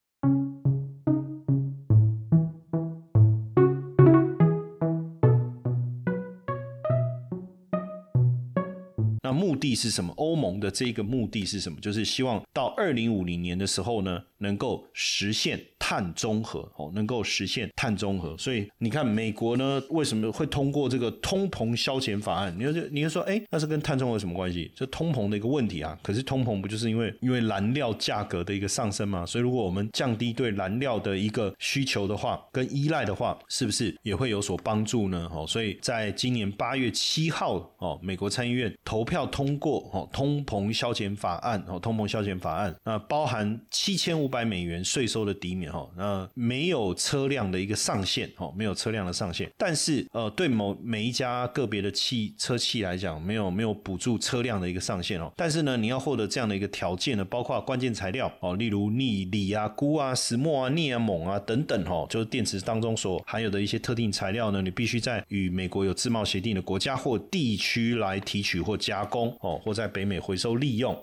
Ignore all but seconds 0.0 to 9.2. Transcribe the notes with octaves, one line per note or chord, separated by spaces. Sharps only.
C#3 C#4
C#3
C#3 D#4
C#3
A2
E3
E3
A2
C#3 F#4
C#3 F#4
E4
F#4
E3 G#4
E3
B2 A4
B2
F#3 B4
B2 C#5
D#5
B2 E5
F#3
F#3 D#5
B2
F#3 C#5
A2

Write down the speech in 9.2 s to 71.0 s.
那目的是什么？欧盟的这个目的是什么？就是希望到二零五零年的时候呢，能够实现。碳中和哦，能够实现碳中和，所以你看美国呢，为什么会通过这个通膨消减法案？你就你就说，哎，那是跟碳中和有什么关系？这通膨的一个问题啊。可是通膨不就是因为因为燃料价格的一个上升嘛？所以如果我们降低对燃料的一个需求的话，跟依赖的话，是不是也会有所帮助呢？哦，所以在今年八月七号哦，美国参议院投票通过哦通膨消减法案哦，通膨消减法案，那包含七千五百美元税收的抵免哦。哈，那没有车辆的一个上限哦，没有车辆的上限。但是呃，对某每一家个别的汽车企来讲，没有没有补助车辆的一个上限哦。但是呢，你要获得这样的一个条件呢，包括关键材料哦，例如镍、锂啊、钴啊、石墨啊、镍啊、锰啊等等哈，就是电池当中所含有的一些特定材料呢，你必须在与美国有自贸协定的国家或地区来提取或加工哦，或在北美回收利用。